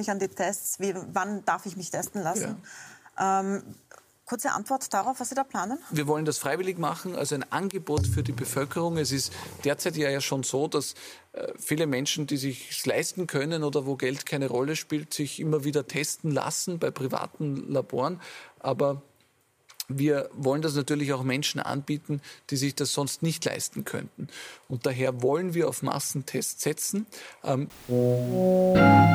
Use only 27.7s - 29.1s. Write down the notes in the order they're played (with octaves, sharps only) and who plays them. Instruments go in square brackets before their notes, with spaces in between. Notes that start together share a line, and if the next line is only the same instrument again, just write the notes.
[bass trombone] B2
F#3
[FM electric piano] G#2 E3 [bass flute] C#4 [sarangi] F5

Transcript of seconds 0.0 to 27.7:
ich an die Tests, wie, wann darf ich mich testen lassen. Ja. Ähm, Kurze Antwort darauf, was Sie da planen? Wir wollen das freiwillig machen, also ein Angebot für die Bevölkerung. Es ist derzeit ja schon so, dass äh, viele Menschen, die sich leisten können oder wo Geld keine Rolle spielt, sich immer wieder testen lassen bei privaten Laboren. Aber wir wollen das natürlich auch Menschen anbieten, die sich das sonst nicht leisten könnten. Und daher wollen wir auf Massentests setzen. Ähm,